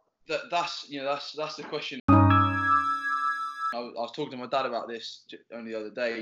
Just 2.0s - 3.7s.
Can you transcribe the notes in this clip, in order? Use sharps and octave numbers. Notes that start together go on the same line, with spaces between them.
G2 C#4 D#4 D#6
D6 E6 G#6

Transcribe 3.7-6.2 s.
I, was- I was talking to my dad about this only the other day.